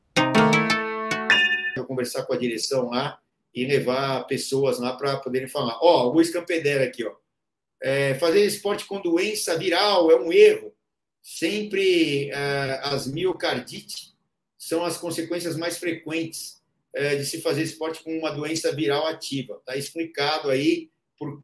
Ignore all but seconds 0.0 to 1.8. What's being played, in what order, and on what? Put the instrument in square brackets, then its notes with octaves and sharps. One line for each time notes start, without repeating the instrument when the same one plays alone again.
[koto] C3 D#4
[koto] D#3 A#3 [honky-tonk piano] A3
[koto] E4
A4
F#4
[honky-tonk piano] A6 D#7 F7